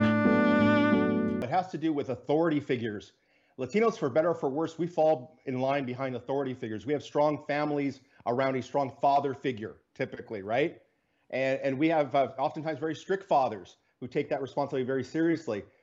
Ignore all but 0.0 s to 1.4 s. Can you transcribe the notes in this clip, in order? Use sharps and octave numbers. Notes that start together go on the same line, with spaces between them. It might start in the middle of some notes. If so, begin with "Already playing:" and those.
Already playing: A2 D4
F#3 B3 F#4 A4
A2
F#3 B3 F#4 A4